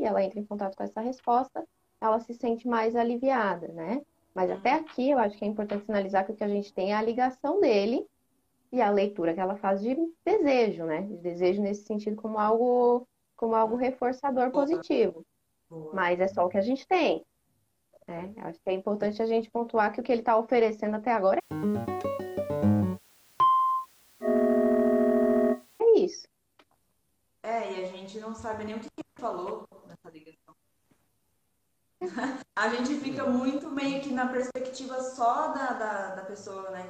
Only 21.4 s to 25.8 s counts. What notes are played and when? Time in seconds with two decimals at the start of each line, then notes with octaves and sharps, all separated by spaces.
21.51 D#3
21.63 G#3
21.75 A#2
21.88 F#4
22.04 C#5
22.19 F#4
22.37 D5
22.50 D3
22.62 G#2
22.82 F#3
23.40 C6
24.23 A#3 B3 F#4 G#4 D#5 E5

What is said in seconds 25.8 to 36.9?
é isso. É, e a gente não sabe nem o que ele falou nessa ligação. a gente fica muito meio que na perspectiva só da, da, da pessoa, né?